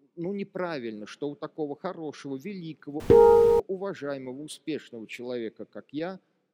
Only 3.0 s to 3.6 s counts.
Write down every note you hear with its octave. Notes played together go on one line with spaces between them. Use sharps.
G#4 A#4